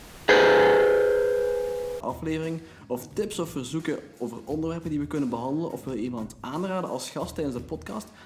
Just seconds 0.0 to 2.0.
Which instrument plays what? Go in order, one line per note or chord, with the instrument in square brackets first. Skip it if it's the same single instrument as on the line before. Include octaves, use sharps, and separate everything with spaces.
[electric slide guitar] G#4 B4 C5 G#5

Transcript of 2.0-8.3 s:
aflevering? Of tips of verzoeken over onderwerpen die we kunnen behandelen? Of wil je iemand aanraden als gast tijdens de podcast?